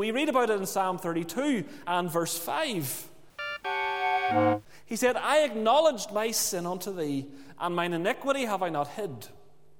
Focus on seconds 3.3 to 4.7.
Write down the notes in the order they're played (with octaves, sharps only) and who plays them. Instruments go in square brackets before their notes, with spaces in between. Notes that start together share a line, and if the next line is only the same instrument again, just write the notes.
[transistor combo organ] D5 F6
[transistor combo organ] G4 C#5 G#5 [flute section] F#5 A5
[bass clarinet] G#2 [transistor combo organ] A#3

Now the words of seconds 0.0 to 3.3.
We read about it in Psalm 32 and verse 5.